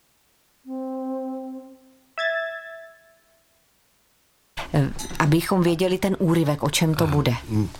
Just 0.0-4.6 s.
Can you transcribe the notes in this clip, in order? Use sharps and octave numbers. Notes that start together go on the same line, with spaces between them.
C4
E5 G#6 A6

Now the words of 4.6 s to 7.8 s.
eh, abychom věděli ten úryvek, o čem to bude.